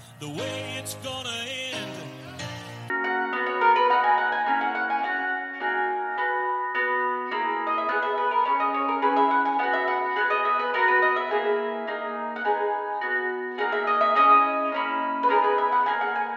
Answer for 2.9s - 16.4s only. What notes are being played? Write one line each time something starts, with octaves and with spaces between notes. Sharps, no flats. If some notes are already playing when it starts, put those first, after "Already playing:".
Already playing: A#3 C#4 F#4
F#5
B3 F#4
C#5
A#4
B4
A#3 D#4 F#4 F#5
G#5
F#5
G#5
A#3 C#4 E4 G#5
F#5
F#5
G#5
C#4 F#4 F#5
A#3 D#4 F#4 G#5
B3 F#4
B3 F#4
A#3 E4 G#4
D#5
E5
B3 E4 G#4 F#5
E5
B4
A#4
C#4 E4 G#4 C#5
D#5
C#5
A#4
C#4 E4 G#4 B4
E5
F#5
G#5
B3 F#4 F#5
E5
F#5
B3 E4 G#4 F#5
D#5
E5
B4
B3 F#4 A#4
B4
D#5
E5
A#3 E4 G#4
A#3 D#4 G#4
F#5
B3 D#4 G#4 G#5
B3 F#4
A#3 D#4 G#4 F#5
E5
D#5
E5
C#4 E4 G#4 D#5
A#3 C#4 E4
B4
B3 D#4 G#4 A#4
B4
E5
F#5
A#3 E4 G#4 G#5
F#5
G#5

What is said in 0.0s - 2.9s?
the way it's gonna end.